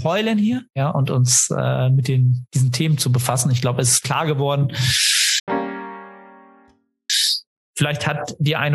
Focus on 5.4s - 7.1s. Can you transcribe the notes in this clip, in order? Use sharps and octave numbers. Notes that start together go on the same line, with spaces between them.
G3 A#3 C#4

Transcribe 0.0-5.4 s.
heulen hier, ja, und uns äh, mit den, diesen Themen zu befassen. Ich glaube, es ist klar geworden,